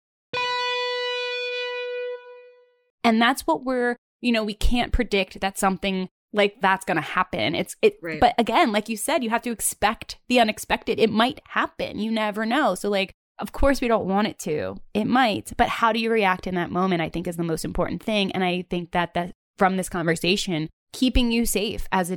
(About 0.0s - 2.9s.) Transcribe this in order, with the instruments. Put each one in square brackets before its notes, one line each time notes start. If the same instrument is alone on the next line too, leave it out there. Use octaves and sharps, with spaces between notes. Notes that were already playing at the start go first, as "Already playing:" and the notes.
[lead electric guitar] B4 B5